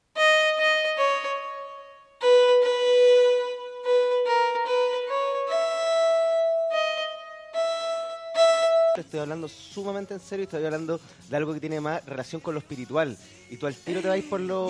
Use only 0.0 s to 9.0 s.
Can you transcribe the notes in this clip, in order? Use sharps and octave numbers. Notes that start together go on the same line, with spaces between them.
D#5
D#5
C#5
B4
B4
B4
A#4
B4
C#5
E5
D#5
E5
E5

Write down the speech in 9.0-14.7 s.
te estoy hablando sumamente en serio y estoy hablando de algo que tiene más relación con lo espiritual. Y tú al tiro te vas por lo.